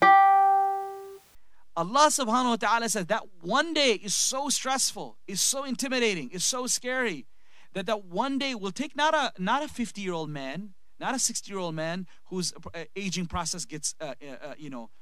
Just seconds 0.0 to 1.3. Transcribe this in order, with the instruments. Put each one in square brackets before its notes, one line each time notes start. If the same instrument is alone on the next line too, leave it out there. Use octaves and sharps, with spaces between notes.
[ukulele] G4 G5